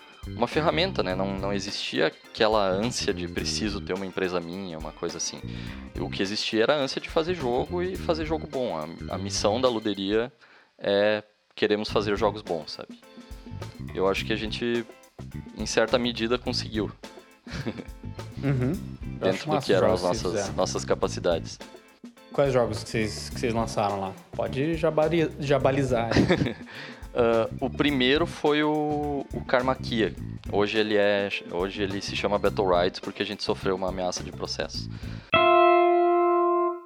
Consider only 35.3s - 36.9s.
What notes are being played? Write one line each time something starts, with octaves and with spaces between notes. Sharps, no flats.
F4 E5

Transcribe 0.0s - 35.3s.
uma ferramenta, né? Não, não existia aquela ânsia de preciso ter uma empresa minha, uma coisa assim. O que existia era a ânsia de fazer jogo e fazer jogo bom. A, a missão da Luderia é queremos fazer jogos bons, sabe? Eu acho que a gente, em certa medida, conseguiu. Uhum. Dentro do que eram as nossas, nossas capacidades. Quais jogos que vocês, que vocês lançaram lá? Pode jabari, jabalizar. Uh, o primeiro foi o, o Karmakia. Hoje ele é, hoje ele se chama Battle Rides porque a gente sofreu uma ameaça de processo.